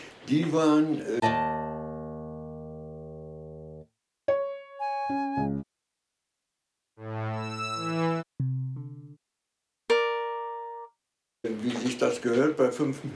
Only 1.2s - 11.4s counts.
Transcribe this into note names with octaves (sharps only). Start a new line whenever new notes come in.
D#2 D#3 D5 D#5 A5
C#5
G#5
C#4
C#2
A2
E6
E3
C3
D3
A#4 D5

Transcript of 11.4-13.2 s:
wie sich das gehört, bei fünf